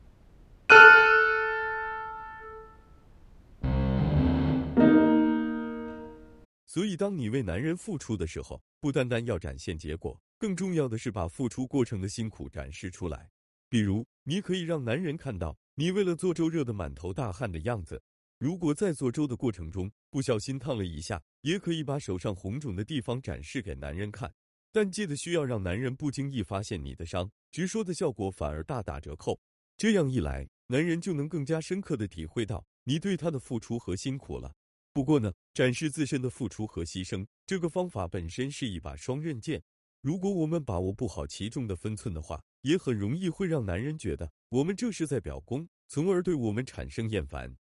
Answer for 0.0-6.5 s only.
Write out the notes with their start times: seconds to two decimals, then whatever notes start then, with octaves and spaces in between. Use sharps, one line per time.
0.70 A4 F6 F#6 D#7
3.63 C2
4.00 D#2 D3
4.16 D#2 D3 C4
4.77 A#3 D#4